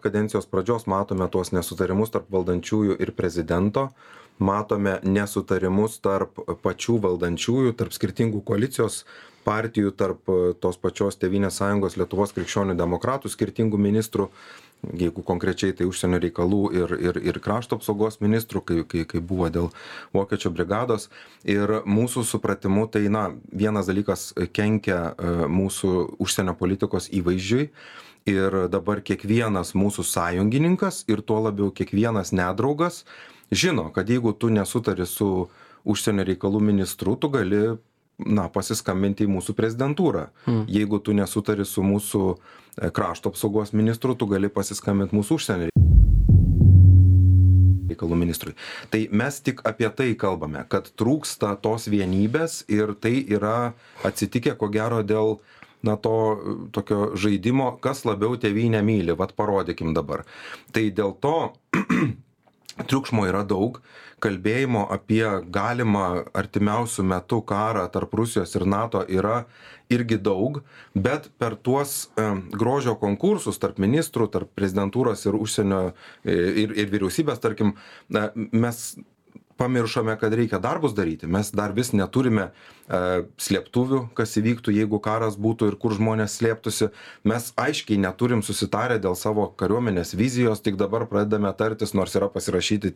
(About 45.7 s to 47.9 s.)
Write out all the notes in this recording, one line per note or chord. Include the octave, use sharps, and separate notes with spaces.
E2
F#1
F2
F#2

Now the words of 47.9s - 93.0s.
reikalų ministrui tai mes tik apie tai kalbame kad trūksta tos vienybės ir tai yra atsitikę ko gero dėl na to tokio žaidimo kas labiau tėvynę myli. Vat parodykim dabar. Tai dėl to triukšmo yra daug. Kalbėjimo apie galimą artimiausiu metu karą tarp rusijos ir nato yra irgi daug bet per tuos grožio konkursus tarp ministrų tarp prezidentūros ir užsienio e, ir ir vyriausybės tarkim mes pamiršome kad reikia darbus daryti. Mes dar vis neturime e, slėptuvių kas įvyktų jeigu karas būtų ir kur žmonės slėptųsi. Mes aiškiai neturim susitarę dėl savo kariuomenės vizijos tik dabar pradedame tartis nors yra pasirašyti